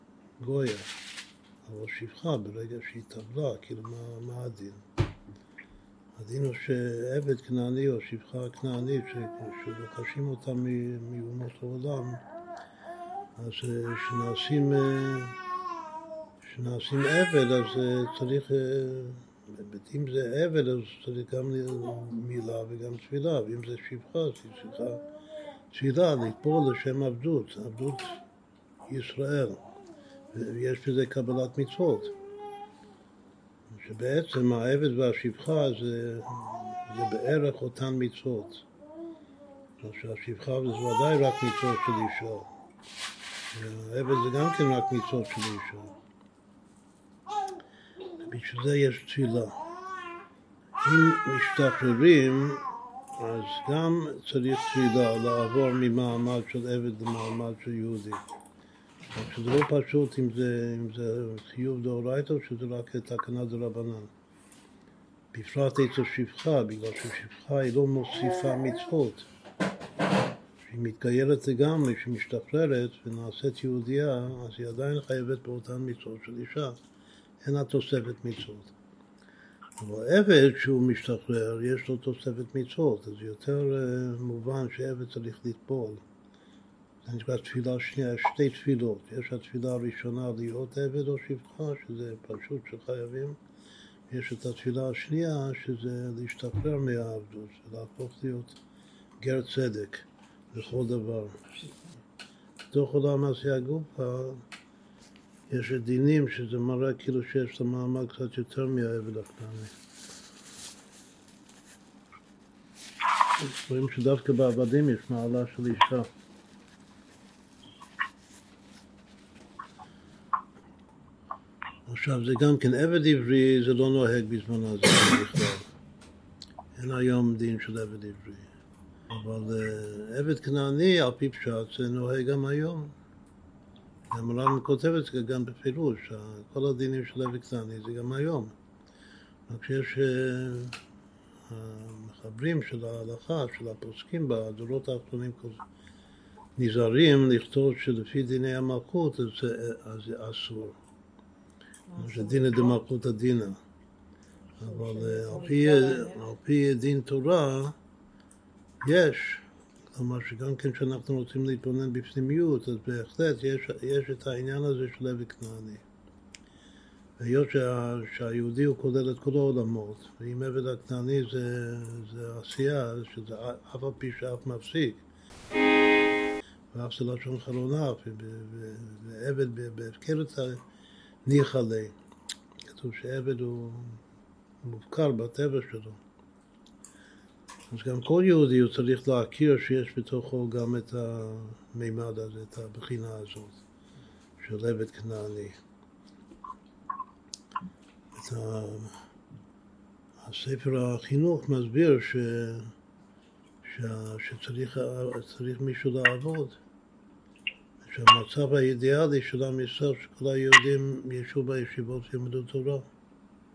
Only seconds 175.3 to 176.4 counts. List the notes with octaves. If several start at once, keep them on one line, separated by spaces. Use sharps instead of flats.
C4 D#4 G#4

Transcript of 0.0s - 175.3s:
גויה, אבל שפחה ברגע שהיא טבלה, כאילו מה, מה הדין? הדין הוא שעבד כנעני או שפחה כנענית, שרוכשים אותה מאומות העולם, אז אה, שנעשים, אה, שנעשים עבד, אז אה, צריך, אם זה עבד, אז צריך גם מילה וגם תפילה, ואם זה שפחה, אז היא צריכה תפילה, לטפול לשם עבדות, עבדות ישראל, ויש בזה קבלת מצוות. שבעצם העבד והשפחה זה, זה בערך אותן מצוות. שהשפחה זה ודאי רק מצוות של אישה. העבד זה גם כן רק מצוות של אישה. בשביל זה יש תפילה. אם משתחררים, אז גם צריך תפילה לעבור ממעמד של עבד למעמד של יהודי. רק שזה לא פשוט אם זה, אם זה חיוב דאורייתא או שזה רק תקנה דרבנן. בפרט אצל שפחה, בגלל ששפחה היא לא מוסיפה מצוות. כשהיא מתגיירת לגמרי, כשהיא משתחררת ונעשית יהודייה, אז היא עדיין חייבת באותן מצוות של אישה. אין לה תוספת מצוות. אבל עבד, כשהוא משתחרר, יש לו תוספת מצוות, אז יותר uh, מובן שעבד צריך לטבול. זה נקרא תפילה שנייה, שתי תפילות. יש התפילה הראשונה להיות עבד או שפחה, שזה פשוט שחייבים. יש את התפילה השנייה, שזה להשתחרר מהעבדות, להפוך להיות גר צדק לכל דבר. בתוך עולם עשייה גופה יש דינים שזה מראה כאילו שיש לו מעמד קצת יותר מהעבד הכנעני. רואים שדווקא בעבדים יש מעלה של אישה. עכשיו זה גם כן עבד עברי זה לא נוהג בזמן הזה בכלל. אין היום דין של עבד עברי. אבל uh, עבד כנעני על פי פשט זה נוהג גם היום. המר"ן כותב את זה גם בפירוש, כל הדינים של עבד כנעני זה גם היום. רק שיש uh, המחברים של ההלכה, של הפוסקים בדורות האחרונים נזהרים לכתוב שלפי דיני המלכות אז זה אסור. זה דינא דמלכותא דינא. אבל אה, על פי דין תורה יש, כלומר שגם כן כשאנחנו רוצים להתבונן בפנימיות, אז בהחלט יש, יש את העניין הזה של לוי כנעני. היות שה, שהיהודי הוא כולל את כל העולמות, ואם עבד הכנעני זה, זה עשייה, שזה אף על פי שאף מפסיק,